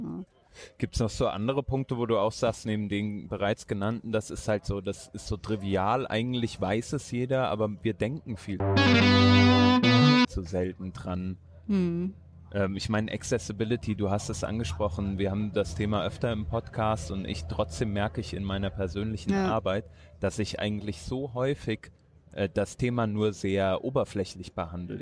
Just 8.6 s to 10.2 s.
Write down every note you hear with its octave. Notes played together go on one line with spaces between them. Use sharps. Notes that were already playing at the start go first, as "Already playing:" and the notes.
Already playing: G2
C#4
B3
A#3
B3
A#2 B3
D3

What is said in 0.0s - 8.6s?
Mhm. Gibt es noch so andere Punkte, wo du auch sagst, neben den bereits genannten, das ist halt so, das ist so trivial, eigentlich weiß es jeder, aber wir denken viel